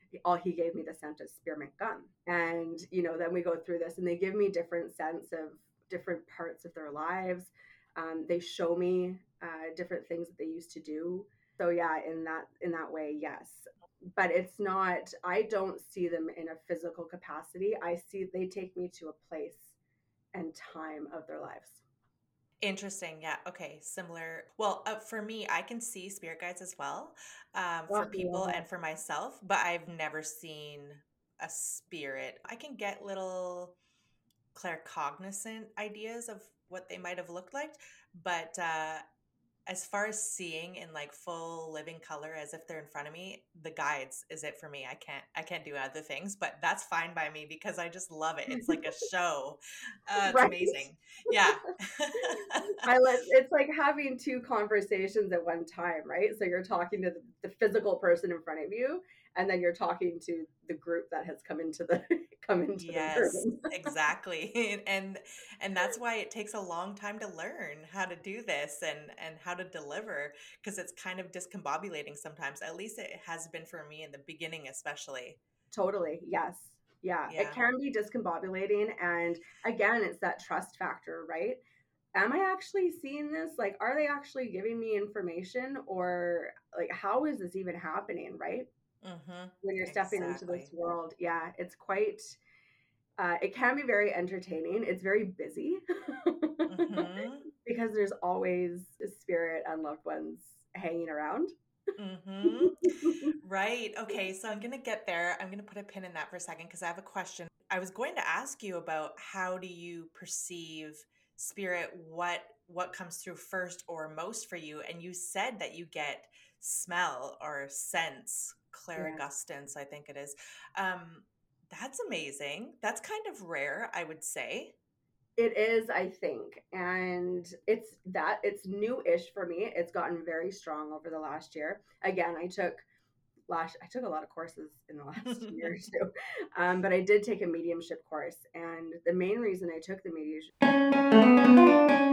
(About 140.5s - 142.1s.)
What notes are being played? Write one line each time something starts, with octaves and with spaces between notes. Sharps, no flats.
C#4
C#4
A3
B3
C#4
B3
F4
D4
C#4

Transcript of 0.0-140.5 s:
all he gave me the scent of spearmint gum. And you know then we go through this and they give me different scents of different parts of their lives. Um, they show me uh, different things that they used to do. So yeah in that in that way yes. But it's not i don't see them in a physical capacity. I see they take me to a place and time of their lives Interesting. Yeah. Okay. Similar. Well, uh, for me, I can see spirit guides as well um, for people and for myself, but I've never seen a spirit. I can get little claircognizant ideas of what they might have looked like, but uh, as far as seeing in like full living color as if they're in front of me the guides is it for me i can't i can't do other things but that's fine by me because i just love it it's like a show uh, it's right. amazing yeah i let it's like having two conversations at one time right? So you're talking to the, the physical person in front of you and then you're talking to the group that has come into the come into yes exactly. And and that's why it takes a long time to learn how to do this and and how to deliver because it's kind of discombobulating sometimes. At least it has been for me in the beginning especially. Totally yes. Yeah, yeah. it can be discombobulating and again it's that trust factor right am I actually seeing this? Like, are they actually giving me information or like, how is this even happening? Right mm-hmm. when you're stepping exactly. into this world. Yeah, it's quite. Uh, it can be very entertaining. It's very busy mm-hmm. because there's always spirit and loved ones hanging around. mm-hmm. right. Okay. So I'm going to get there. I'm going to put a pin in that for a second because I have a question. I was going to ask you about how do you perceive spirit what what comes through first or most for you. And you said that you get smell or sense clairgustance yeah. i think it is. Um that's amazing. That's kind of rare i would say. It is i think. And it's that it's new-ish for me. It's gotten very strong over the last year. Again i took last i took a lot of courses in the last year or two um, but i did take a mediumship course and the main reason i took the